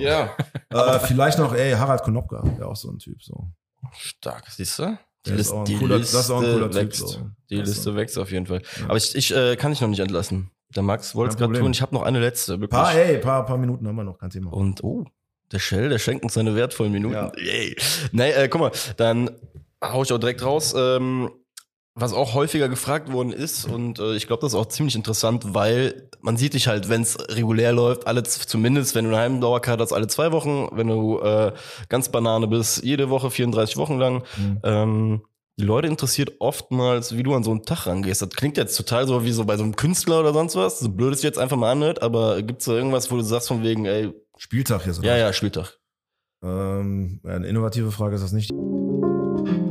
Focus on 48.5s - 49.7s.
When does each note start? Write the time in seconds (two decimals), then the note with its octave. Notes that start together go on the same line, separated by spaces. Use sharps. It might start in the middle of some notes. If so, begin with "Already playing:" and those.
Already playing: C#3 C#4 F4
48.58 G3
48.72 C#4
48.88 C#3
49.03 F4
49.19 G3
49.34 D#4
49.49 F3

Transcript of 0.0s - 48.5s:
Ja. Äh, vielleicht noch, ey, Harald Konopka, der auch so ein Typ, so. Stark, siehst du? Die, Der ist Liste, auch ein die cooler- Liste das ist auch ein cooler Typ, wächst. so. Die Also. Liste wächst auf jeden Fall. Aber ich, ich äh, kann dich noch nicht entlassen. Der Max wollte es gerade tun. Ich habe noch eine letzte. Wirklich. Paar, ey, paar, paar Minuten haben wir noch, kein Thema. Und oh, der Shell, der schenkt uns seine wertvollen Minuten. Ja. Yay. Nee, äh, guck mal, dann hau ich auch direkt raus. Ähm, was auch häufiger gefragt worden ist, und äh, ich glaube, das ist auch ziemlich interessant, weil man sieht dich halt, wenn es regulär läuft, alle zumindest, wenn du eine Heimdauerkarte hast, alle zwei Wochen, wenn du äh, ganz Banane bist, jede Woche 34 Wochen lang. Mhm. Ähm, die Leute interessiert oftmals, wie du an so einen Tag rangehst. Das klingt jetzt total so wie so bei so einem Künstler oder sonst was, so blöd es jetzt einfach mal anhört, aber gibt's da irgendwas, wo du sagst von wegen, ey, Spieltag hier so. ja, ja, Spieltag. Ähm, eine innovative Frage ist das nicht.